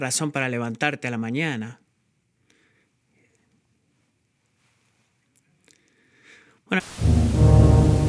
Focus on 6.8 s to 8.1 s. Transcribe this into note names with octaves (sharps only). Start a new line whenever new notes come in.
G#1 D#2 B2
G#1 D2 A2 C3 D#3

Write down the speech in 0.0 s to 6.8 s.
razón para levantarte a la mañana. Bueno